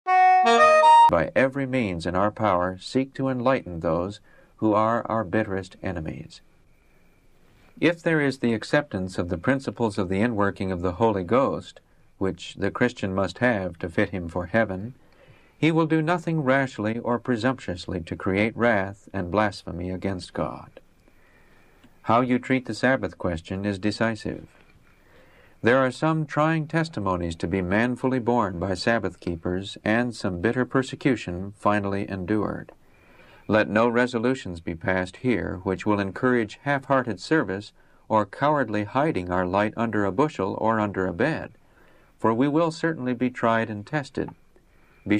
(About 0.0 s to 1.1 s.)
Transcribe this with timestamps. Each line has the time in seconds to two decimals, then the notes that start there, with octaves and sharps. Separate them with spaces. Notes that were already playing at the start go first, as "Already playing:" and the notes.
0.07 F#4
0.45 A#3
0.58 D#5
0.83 A#5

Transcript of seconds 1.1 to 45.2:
by every means in our power seek to enlighten those who are our bitterest enemies. If there is the acceptance of the principles of the inworking of the Holy Ghost, which the Christian must have to fit him for heaven, he will do nothing rashly or presumptuously to create wrath and blasphemy against God. How you treat the Sabbath question is decisive. There are some trying testimonies to be manfully borne by Sabbath keepers, and some bitter persecution finally endured. Let no resolutions be passed here which will encourage half hearted service or cowardly hiding our light under a bushel or under a bed, for we will certainly be tried and tested. Be